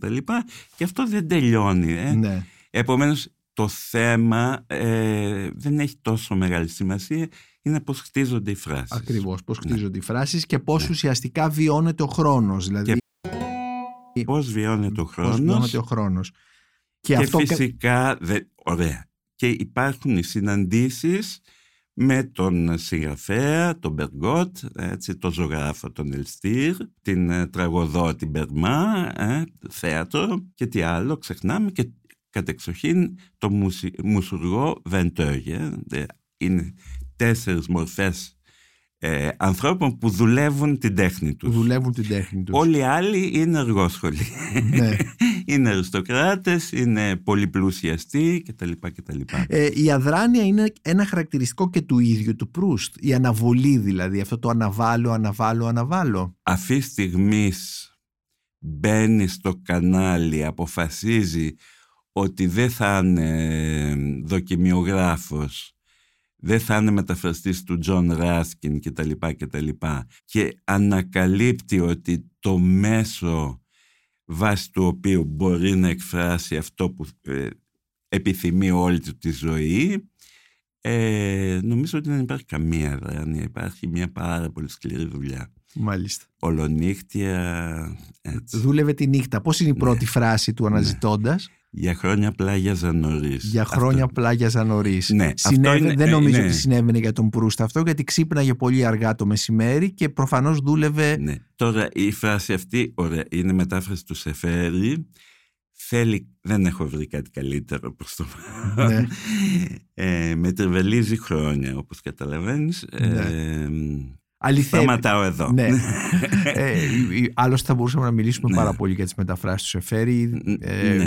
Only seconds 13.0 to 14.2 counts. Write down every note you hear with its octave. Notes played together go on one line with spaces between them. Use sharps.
F#3
A#3
B3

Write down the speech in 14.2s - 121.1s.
Και πώς βιώνεται ο πώς χρόνος βιώνεται ο χρόνος και, και, αυτό κα- φυσικά, δε, ωραία, και υπάρχουν οι συναντήσεις με τον συγγραφέα, τον Μπεργκότ, έτσι, τον ζωγράφο τον Ελστήρ, την ε, τραγωδότη Μπερμά, ε, θέατρο και τι άλλο, ξεχνάμε και κατεξοχήν το μουσι, μουσουργό Βεντόγε. Είναι τέσσερις μορφές ε, ανθρώπων που δουλεύουν την τέχνη τους. Που δουλεύουν την τέχνη τους. Όλοι οι άλλοι είναι εργόσχολοι. Ναι. είναι αριστοκράτες, είναι πολυπλουσιαστοί κτλ. κτλ. Ε, η αδράνεια είναι ένα χαρακτηριστικό και του ίδιου του Προύστ. Η αναβολή δηλαδή, αυτό το αναβάλω, αναβάλω, αναβάλω. Αυτή στιγμή μπαίνει στο κανάλι, αποφασίζει ότι δεν θα είναι δοκιμιογράφος δεν θα είναι μεταφραστής του Τζον Ράσκιν και τα λοιπά και τα λοιπά και ανακαλύπτει ότι το μέσο βάσει του οποίου μπορεί να εκφράσει αυτό που ε, επιθυμεί όλη του τη ζωή ε, νομίζω ότι δεν υπάρχει καμία αδράνεια, υπάρχει μια πάρα πολύ σκληρή δουλειά. Μάλιστα. Ολονύχτια. Έτσι. Δούλευε τη νύχτα. Πώς είναι η πρώτη ναι. φράση του ναι. Αναζητώντας. Για χρόνια πλάγιαζα νωρίς. Για χρόνια αυτό... πλάγιαζα νωρίς. Ναι, είναι, δεν νομίζω ναι. ότι συνέβαινε για τον Προύστα αυτό, γιατί ξύπναγε πολύ αργά το μεσημέρι και προφανώς δούλευε. Ναι. Τώρα η φράση αυτή, ωραία, είναι μετάφραση του Σεφέρη. Θέλει, δεν έχω βρει κάτι καλύτερο προς το ναι. ε, με τριβελίζει χρόνια όπως καταλαβαίνεις ναι. ε, Αληθεύει. Σταματάω εδώ. Ναι. ε, άλλωστε θα μπορούσαμε να μιλήσουμε ναι. πάρα πολύ για τις μεταφράσεις του Σεφέρη ε, ναι.